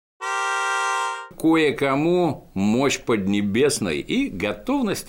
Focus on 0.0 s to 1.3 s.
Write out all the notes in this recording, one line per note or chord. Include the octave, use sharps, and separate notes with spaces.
G4 A#4 C5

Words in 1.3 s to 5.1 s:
кое-кому мощь Поднебесной и готовность